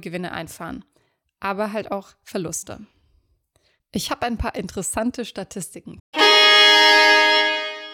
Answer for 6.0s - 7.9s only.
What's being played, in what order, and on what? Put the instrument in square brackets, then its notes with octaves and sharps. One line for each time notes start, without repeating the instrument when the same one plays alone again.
[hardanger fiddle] D#4 G#4